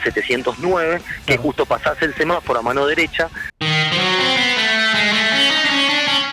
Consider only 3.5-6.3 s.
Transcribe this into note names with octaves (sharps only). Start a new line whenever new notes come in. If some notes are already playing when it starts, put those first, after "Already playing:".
D#3
F3
F#3
C4
B3
A3
G#3
A3
C#4
D#4
D4
C#4
D4
C#4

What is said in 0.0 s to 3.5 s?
709, que justo pasás el semáforo a mano derecha.